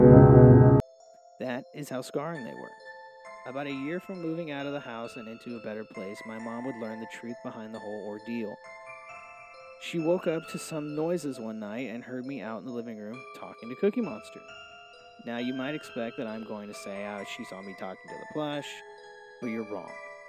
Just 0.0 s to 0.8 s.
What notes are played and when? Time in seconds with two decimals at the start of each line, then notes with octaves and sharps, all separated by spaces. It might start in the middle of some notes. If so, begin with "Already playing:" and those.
Already playing: C#2 B2 G#3 B3
0.12 C#2
0.31 B2
0.50 C#2